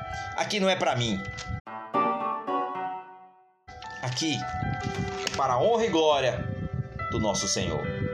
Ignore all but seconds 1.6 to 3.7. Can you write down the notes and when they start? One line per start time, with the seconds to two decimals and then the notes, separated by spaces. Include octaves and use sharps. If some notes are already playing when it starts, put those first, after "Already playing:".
1.67 A2
1.94 F3 A#3 D4 G4
2.20 A3
2.47 C#4 F#4 B4
2.75 F#3